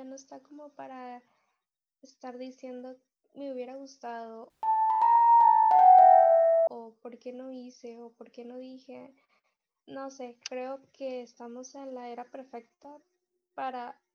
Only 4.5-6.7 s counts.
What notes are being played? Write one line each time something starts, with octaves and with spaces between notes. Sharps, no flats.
A5
B5
A#5
A5
F#5
G5
E5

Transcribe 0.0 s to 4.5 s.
no está como para estar diciendo me hubiera gustado